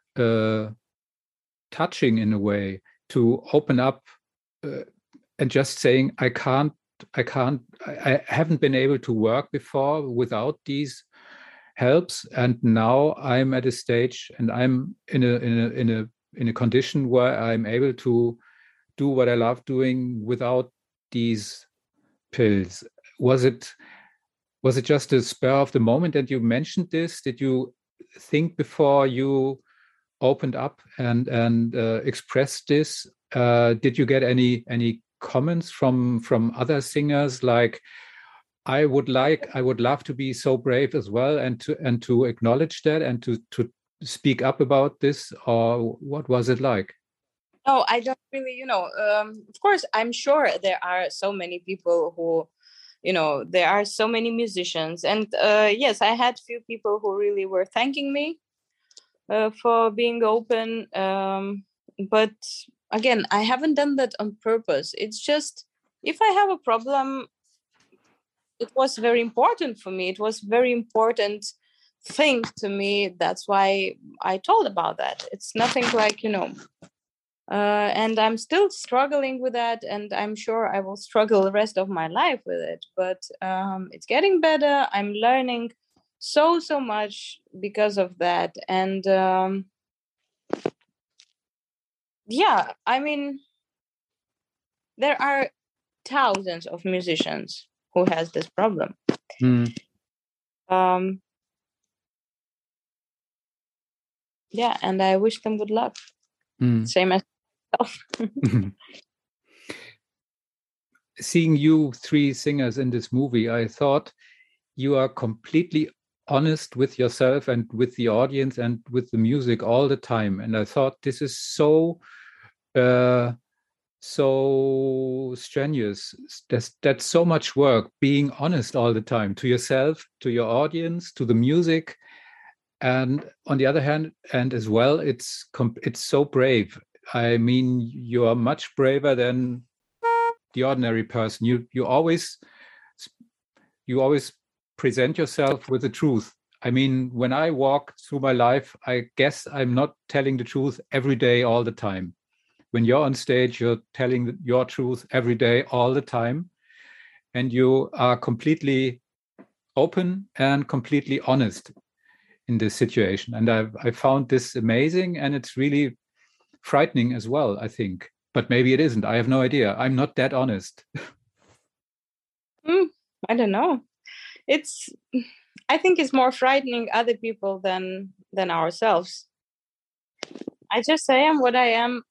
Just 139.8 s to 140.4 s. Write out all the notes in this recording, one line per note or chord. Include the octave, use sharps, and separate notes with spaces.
A#4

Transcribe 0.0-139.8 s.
uh, touching in a way to open up uh, and just saying i can't i can't I, haven't been able to work before without these helps. And now i'm at a stage and i'm in a in a in a in a condition where i'm able to do what i love doing without these pills. Was it was it just a spur of the moment that you mentioned this? Did you think before you opened up and and uh, expressed this? Uh, did you get any any comments from from other singers like i would like i would love to be so brave as well and to and to acknowledge that and to to speak up about this or what was it like no i don't really you know um, of course i'm sure there are so many people who you know there are so many musicians and uh, yes i had few people who really were thanking me uh, for being open. Um, but again, I haven't done that on purpose. It's just if I have a problem, it was very important for me. It was very important thing to me. That's why I told about that. It's nothing like you know. Uh, and I'm still struggling with that, and I'm sure I will struggle the rest of my life with it. But um, it's getting better. I'm learning so so much because of that and um yeah i mean there are thousands of musicians who has this problem mm. um yeah and i wish them good luck mm. same as myself. seeing you three singers in this movie i thought you are completely honest with yourself and with the audience and with the music all the time. And i thought this is so uh, so strenuous. That's that's so much work being honest all the time to yourself to your audience to the music. And on the other hand and as well it's it's so brave. I mean you are much braver than